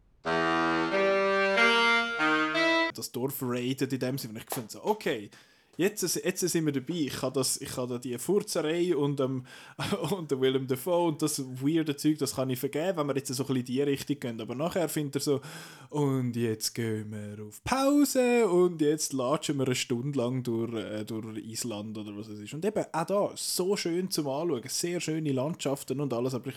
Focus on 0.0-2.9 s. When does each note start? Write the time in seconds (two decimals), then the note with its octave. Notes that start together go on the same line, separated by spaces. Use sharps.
0.25 E2
0.91 G3
1.56 A#3
2.17 D#3
2.55 E4